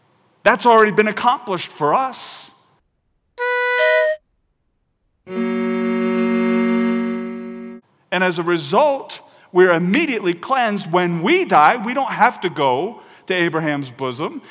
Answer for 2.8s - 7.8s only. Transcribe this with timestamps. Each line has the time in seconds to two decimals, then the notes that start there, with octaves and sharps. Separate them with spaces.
3.40 B4
3.78 D#5
5.29 F#3 A#3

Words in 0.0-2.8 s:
That's already been accomplished for us.